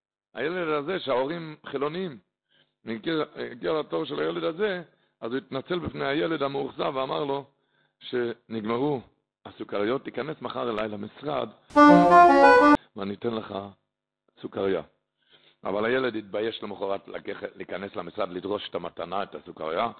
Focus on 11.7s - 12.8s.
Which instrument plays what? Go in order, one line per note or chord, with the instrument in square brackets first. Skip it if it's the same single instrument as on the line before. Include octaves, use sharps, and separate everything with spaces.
[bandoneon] D4
F3
F4
C#4
B4
D4